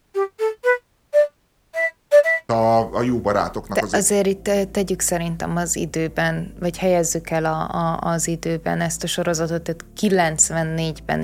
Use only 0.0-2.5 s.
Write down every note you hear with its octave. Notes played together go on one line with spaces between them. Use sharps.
G4
A4
B4
D5
E5
D5
E5